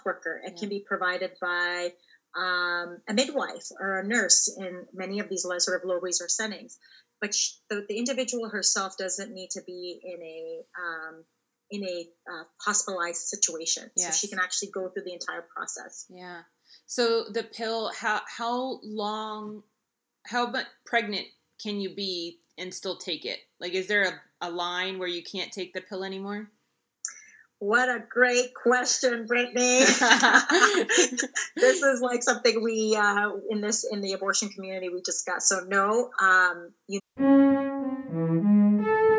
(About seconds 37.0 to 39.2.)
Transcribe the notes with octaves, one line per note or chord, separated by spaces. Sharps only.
C#4
C4
E3
G#3
A4